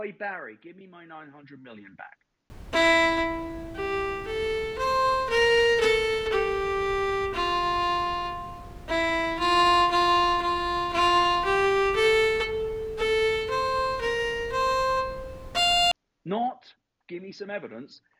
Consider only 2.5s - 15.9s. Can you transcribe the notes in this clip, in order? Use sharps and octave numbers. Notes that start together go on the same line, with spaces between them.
E4
G4
A4
C5
A#4
A4
G4
F4
E4
F4
F4
F4
F4
G4
A4
A4
C5
A#4
C5
F5